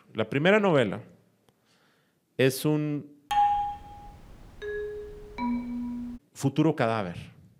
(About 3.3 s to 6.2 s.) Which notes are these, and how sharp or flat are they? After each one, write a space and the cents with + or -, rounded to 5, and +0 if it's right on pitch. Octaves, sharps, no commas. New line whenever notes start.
G#5 -20
G#4 +10
B3 -40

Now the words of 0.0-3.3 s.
La primera novela es un